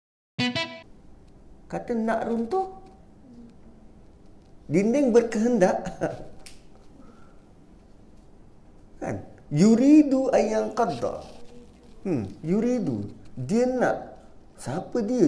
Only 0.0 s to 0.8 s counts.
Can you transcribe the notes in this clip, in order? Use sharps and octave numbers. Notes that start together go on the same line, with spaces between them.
B3
E4